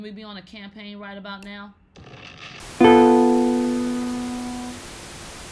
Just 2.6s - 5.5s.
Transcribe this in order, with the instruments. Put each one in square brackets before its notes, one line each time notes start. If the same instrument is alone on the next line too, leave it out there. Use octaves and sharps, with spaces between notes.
[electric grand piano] B3 [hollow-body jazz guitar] F4 A4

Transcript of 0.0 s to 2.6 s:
we be on a campaign right about now?